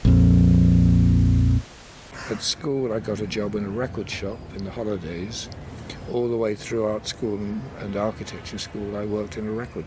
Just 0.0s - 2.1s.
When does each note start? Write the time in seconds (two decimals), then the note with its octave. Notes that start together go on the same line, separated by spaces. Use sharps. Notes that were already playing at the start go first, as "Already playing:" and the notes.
0.05 A#1 F2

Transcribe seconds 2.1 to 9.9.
at school, I got a job in a record shop in the holidays. All the way through art school and, and architecture school, I worked in a record